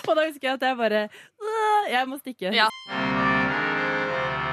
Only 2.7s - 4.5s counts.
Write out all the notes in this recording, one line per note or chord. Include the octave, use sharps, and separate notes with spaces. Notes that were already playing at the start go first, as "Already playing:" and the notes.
Already playing: C6
D2 C3 G3 A#3
D5
F2 D#3 G#3 D4 A#4
C5
D2 C3 F3 C4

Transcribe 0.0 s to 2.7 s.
Og da husker jeg at jeg bare Jeg må stikke. Ja.